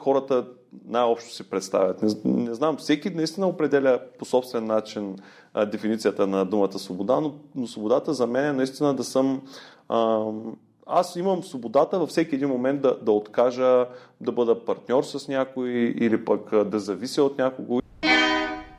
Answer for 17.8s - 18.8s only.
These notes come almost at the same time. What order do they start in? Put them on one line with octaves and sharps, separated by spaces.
D#4 B3 G4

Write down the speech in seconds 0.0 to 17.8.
хората най-общо си представят. Не, не знам, всеки наистина определя по собствен начин а, дефиницията на думата свобода, но, но свободата за мен е наистина да съм. А, аз имам свободата във всеки един момент да, да откажа да бъда партньор с някой или пък да завися от някого.